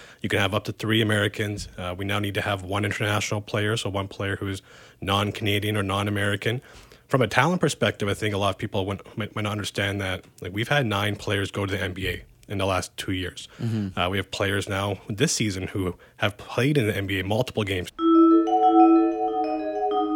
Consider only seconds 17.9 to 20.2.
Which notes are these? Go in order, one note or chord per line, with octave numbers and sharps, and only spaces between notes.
E4
D#5
A4
F#5
E4
D#5
A4
F#5
D#4
D#5
G#4
F#5
D#4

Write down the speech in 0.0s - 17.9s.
You can have up to three Americans. Uh, we now need to have one international player, so one player who is non Canadian or non American. From a talent perspective, I think a lot of people might, might not understand that like we've had nine players go to the NBA in the last two years. Mm-hmm. Uh, we have players now this season who have played in the NBA multiple games,